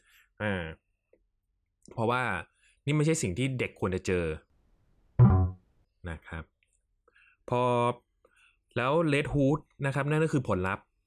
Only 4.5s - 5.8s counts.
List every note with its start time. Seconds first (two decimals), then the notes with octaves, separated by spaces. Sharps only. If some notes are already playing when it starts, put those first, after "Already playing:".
5.19 B2
5.24 G3
5.30 F#2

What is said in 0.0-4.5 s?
อ่าเพราะว่านี่ไม่ใช่สิ่งที่เด็กควรจะเจอ